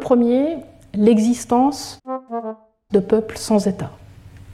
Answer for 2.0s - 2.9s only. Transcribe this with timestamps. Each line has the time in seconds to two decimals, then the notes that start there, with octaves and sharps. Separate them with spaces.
2.07 C4
2.31 A#3
2.42 A3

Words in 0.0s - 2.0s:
premier, l'existence